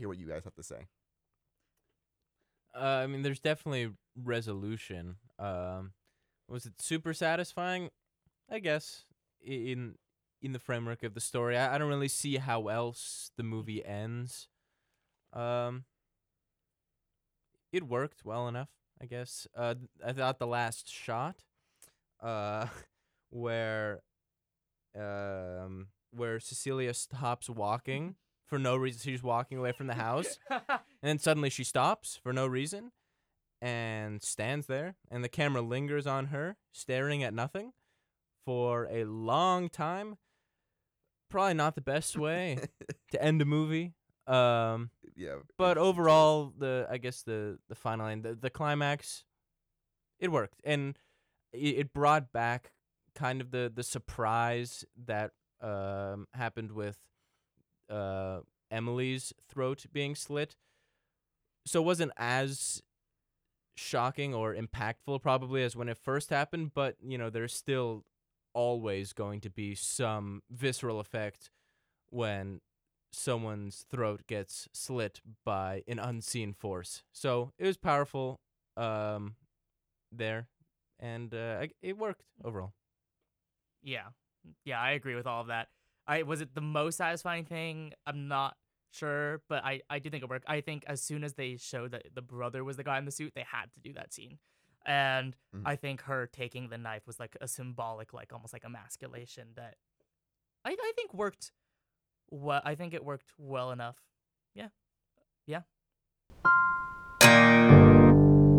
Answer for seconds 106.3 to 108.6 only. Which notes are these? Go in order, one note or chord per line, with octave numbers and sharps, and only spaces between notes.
C6 F6
A#2 D#3 A#3
G1 D6 A6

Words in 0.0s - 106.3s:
hear what you guys have to say. Uh, I mean, there's definitely resolution. Um, was it super satisfying? I guess in in the framework of the story, I, I don't really see how else the movie ends. Um, it worked well enough, I guess. Uh, I thought the last shot, uh, where, um, where Cecilia stops walking for no reason. She's walking away from the house, and then suddenly she stops for no reason, and stands there, and the camera lingers on her, staring at nothing for a long time. Probably not the best way to end a movie. Um, Yeah, but overall, the I guess the the final line, the, the climax, it worked, and it, it brought back kind of the the surprise that um, happened with uh, Emily's throat being slit. So it wasn't as shocking or impactful probably as when it first happened, but you know there's still always going to be some visceral effect when someone's throat gets slit by an unseen force. So it was powerful um, there, and uh, it worked overall. Yeah. Yeah, I agree with all of that. I was it the most satisfying thing? I'm not sure, but I I do think it worked. I think as soon as they showed that the brother was the guy in the suit, they had to do that scene. And Mhm. I think her taking the knife was like a symbolic like almost like emasculation that I I think worked well I think it worked well enough. Yeah. Yeah.